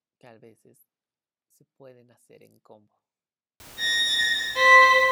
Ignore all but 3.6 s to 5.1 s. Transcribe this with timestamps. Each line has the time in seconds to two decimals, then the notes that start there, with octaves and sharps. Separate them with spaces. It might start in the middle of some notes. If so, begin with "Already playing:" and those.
3.79 A6 A#6
4.56 C5 B6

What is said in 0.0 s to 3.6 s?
que a veces se pueden hacer en combo.